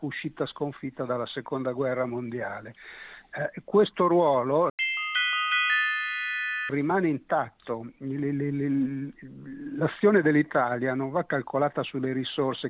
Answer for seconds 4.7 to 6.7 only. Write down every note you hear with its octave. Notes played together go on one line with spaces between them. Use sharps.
C7 E7 G7
D#6
F#6 B6 D#7 G7
D#6
F#6 B6 D#7 G7
A6